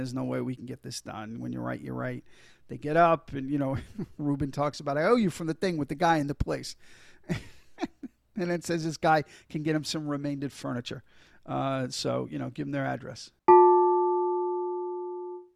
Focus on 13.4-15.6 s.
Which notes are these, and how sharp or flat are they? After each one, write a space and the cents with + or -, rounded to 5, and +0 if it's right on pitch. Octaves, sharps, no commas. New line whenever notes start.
F4 +45 A5 +0 D6 +0